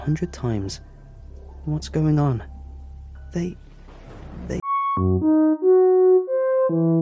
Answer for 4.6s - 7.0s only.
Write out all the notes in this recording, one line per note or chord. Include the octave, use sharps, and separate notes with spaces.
C#6
F#2
D#4
F#4
C5
E3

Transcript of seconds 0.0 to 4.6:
hundred times. What's going on? They. they